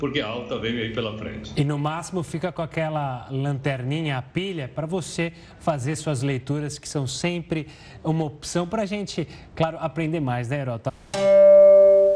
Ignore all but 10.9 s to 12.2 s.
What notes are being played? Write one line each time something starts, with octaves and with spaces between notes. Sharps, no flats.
G3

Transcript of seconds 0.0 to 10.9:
porque a alta vem aí pela frente. E no máximo fica com aquela lanterninha, a pilha, para você fazer suas leituras, que são sempre uma opção para a gente, claro, aprender mais, né, Herota?